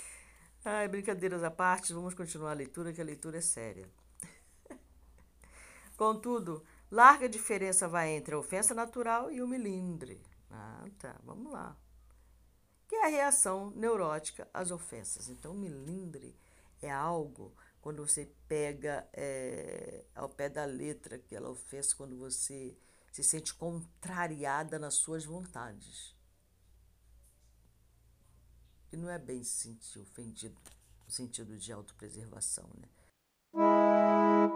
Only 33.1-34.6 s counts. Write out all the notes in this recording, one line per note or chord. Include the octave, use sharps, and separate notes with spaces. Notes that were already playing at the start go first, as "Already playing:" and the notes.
G#3 E4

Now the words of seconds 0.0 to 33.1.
Ai, brincadeiras à parte, vamos continuar a leitura, que a leitura é séria. Contudo, larga diferença vai entre a ofensa natural e o melindre. Ah, tá, vamos lá. Que é a reação neurótica às ofensas. Então, o melindre é algo quando você pega é, ao pé da letra aquela ofensa, quando você se sente contrariada nas suas vontades que não é bem se sentir ofendido no sentido de autopreservação, né?